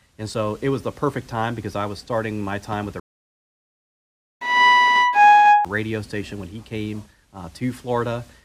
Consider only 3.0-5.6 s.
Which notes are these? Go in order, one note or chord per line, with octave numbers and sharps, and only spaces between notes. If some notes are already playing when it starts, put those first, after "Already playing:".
B5
G#5